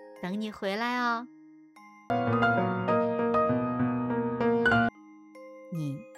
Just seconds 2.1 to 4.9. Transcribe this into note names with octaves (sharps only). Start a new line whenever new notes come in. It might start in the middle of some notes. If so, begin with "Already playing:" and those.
Already playing: A#2 B3 C#5 F5 F6
A#2
D#6
F5 F6
F#3
A#3 D#5 D#6
A#3
D#5 D#6
B2
B2
A#3
A#3
F#6
A#2 F5 F6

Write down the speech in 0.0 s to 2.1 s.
等你回来哦。